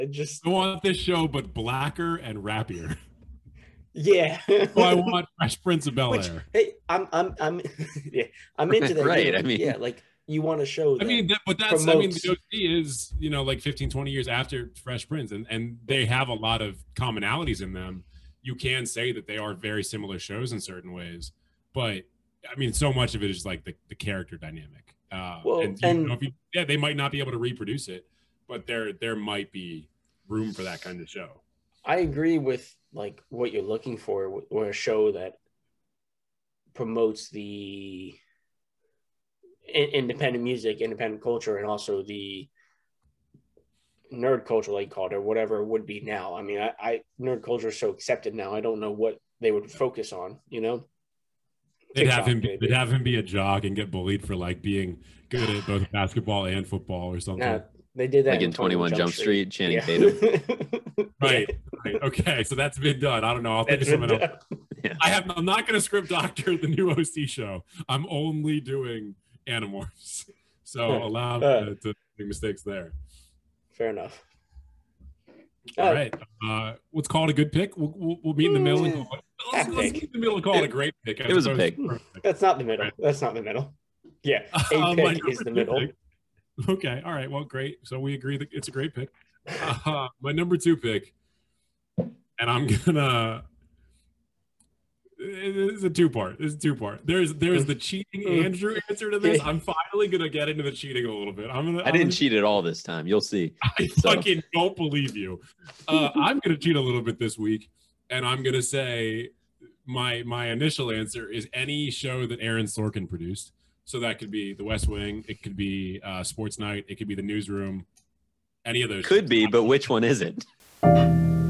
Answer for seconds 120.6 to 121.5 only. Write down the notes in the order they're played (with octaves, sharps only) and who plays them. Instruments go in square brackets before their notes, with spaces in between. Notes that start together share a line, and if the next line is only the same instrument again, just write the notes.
[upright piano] E1 E2 C3 E3 D5 F5